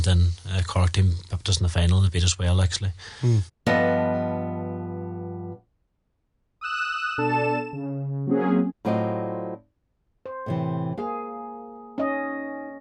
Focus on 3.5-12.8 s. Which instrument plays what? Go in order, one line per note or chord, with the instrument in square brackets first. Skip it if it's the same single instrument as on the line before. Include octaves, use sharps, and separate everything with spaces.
[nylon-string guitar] G2 F3 B3 A4 D#5
[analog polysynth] D#6 E6 F#6 E7
B2 D4 A4 A5 E7
C#3
F#3 A#3 C4 C#4 G#4
[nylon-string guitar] A2 F#3 C4 F4 D5 D#5
[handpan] C5
[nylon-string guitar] A2 C3 E3
[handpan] A#3 G#4 [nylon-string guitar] F5
[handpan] C#4 D#5 [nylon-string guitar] D#4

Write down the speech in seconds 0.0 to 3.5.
Then uh, Cork team pipped us in the final. They beat us well, actually. Hmm.